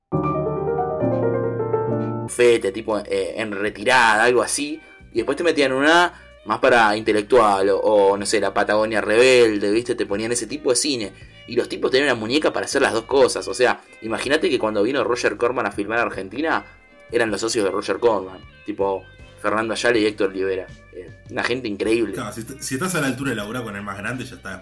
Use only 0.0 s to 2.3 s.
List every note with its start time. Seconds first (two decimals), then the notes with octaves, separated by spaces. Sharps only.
0.12 D#2 D3 F#3 D6
0.24 D6
0.34 D#5
0.46 A4
0.56 G4
0.67 A#4
0.78 F#5
0.90 D#5
1.00 A#2 F#3 C4 D#4 D5
1.11 C5
1.23 A#4
1.34 C5
1.44 A#4
1.59 A4
1.73 A4
1.87 A#2 A3 D4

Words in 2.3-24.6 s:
fete, tipo eh, en retirada, algo así. Y después te metían una más para intelectual, o, no sé, la Patagonia Rebelde, ¿viste? Te ponían ese tipo de cine. Y los tipos tenían una muñeca para hacer las dos cosas. O sea, imagínate que cuando vino Roger Corman a filmar Argentina, eran los socios de Roger Corman, tipo Fernando Ayala y Héctor Rivera. Eh, una gente increíble. Claro, si, si estás a la altura de laburar con el más grande, ya está,